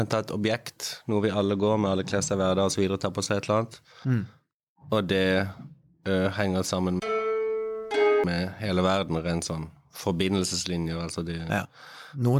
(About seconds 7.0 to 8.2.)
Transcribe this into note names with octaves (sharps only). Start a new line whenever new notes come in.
A3
D#4 G#4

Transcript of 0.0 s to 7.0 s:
kan ta et objekt, noe vi alle går med, alle kler seg hver dag osv., og tar på seg et eller annet, Mm. og det ø, henger sammen